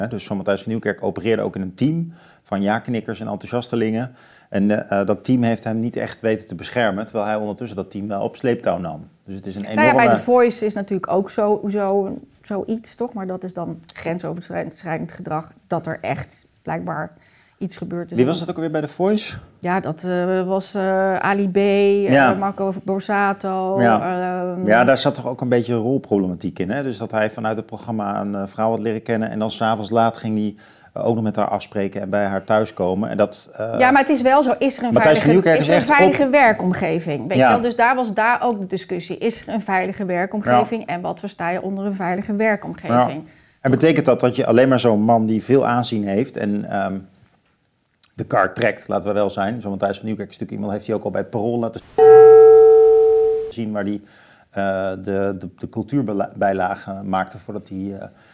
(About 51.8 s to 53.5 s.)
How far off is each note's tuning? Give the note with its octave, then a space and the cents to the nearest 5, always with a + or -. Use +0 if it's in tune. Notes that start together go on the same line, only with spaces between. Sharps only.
A4 +15 F#5 +35